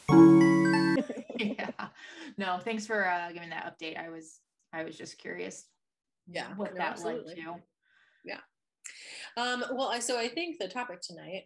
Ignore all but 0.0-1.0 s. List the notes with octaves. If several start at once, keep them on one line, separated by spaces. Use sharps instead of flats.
D3 F#3 C#4 E4 C#6 C#7
B5 B6
G6
A5 A6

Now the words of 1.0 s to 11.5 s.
yeah. No, thanks for uh, giving that update. I was I was just curious. Yeah, what no, that absolutely. led to. Yeah. Um, well, I so I think the topic tonight.